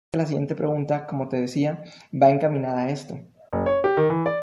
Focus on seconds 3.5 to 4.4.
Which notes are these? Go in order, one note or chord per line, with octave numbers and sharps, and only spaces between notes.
F#1
C#5
G4
D#3
E3
D5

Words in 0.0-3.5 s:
la siguiente pregunta, como te decía, va encaminada a esto.